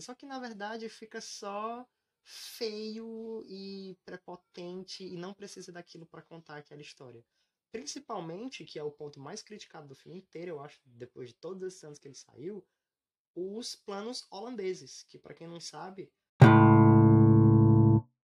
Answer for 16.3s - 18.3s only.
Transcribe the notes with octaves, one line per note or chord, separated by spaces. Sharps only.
C#2 A2 C3